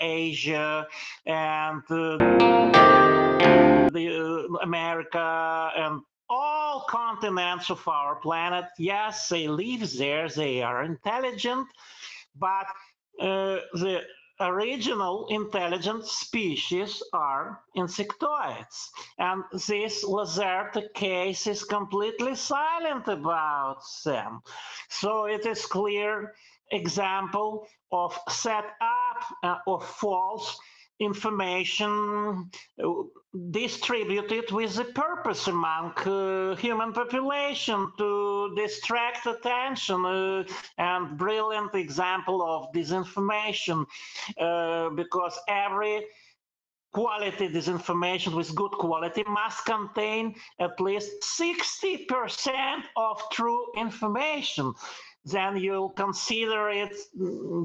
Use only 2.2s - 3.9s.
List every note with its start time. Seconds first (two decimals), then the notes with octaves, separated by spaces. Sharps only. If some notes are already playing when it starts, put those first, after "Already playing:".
Already playing: C2 A#2 F3
2.40 A#3
2.74 F2 C3 D#3 G4
3.40 D2 C3 F3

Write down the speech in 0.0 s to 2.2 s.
Asia, and uh,